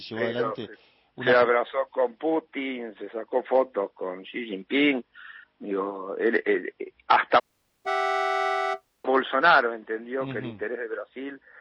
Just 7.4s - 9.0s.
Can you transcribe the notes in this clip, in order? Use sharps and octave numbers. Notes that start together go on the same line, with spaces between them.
G4 E5 F#5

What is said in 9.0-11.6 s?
Bolsonaro entendió que el interés de Brasil